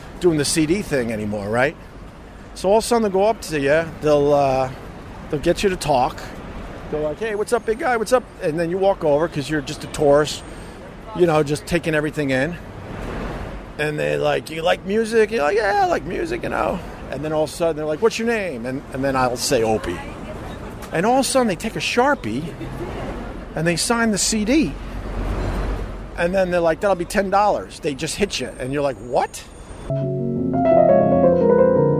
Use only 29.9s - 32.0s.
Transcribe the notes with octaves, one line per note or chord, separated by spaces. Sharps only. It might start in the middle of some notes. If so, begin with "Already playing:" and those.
Already playing: C#3 E5
F#3
A#3
F2
C3 F5
E5
F3
D#5
G#3 C#5
C#5
F2
C#5
F3 C5
B4
G#3 A#4
B4
C4 C5
D3 A#4